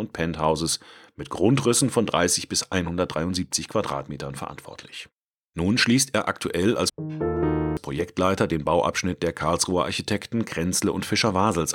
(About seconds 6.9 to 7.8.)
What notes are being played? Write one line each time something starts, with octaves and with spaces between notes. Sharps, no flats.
D#3
D#2 F4 A4
F4
D#2 D#4 F#4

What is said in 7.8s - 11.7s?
Projektleiter den Bauabschnitt der Karlsruher Architekten Krenzle und Fischer-Wasels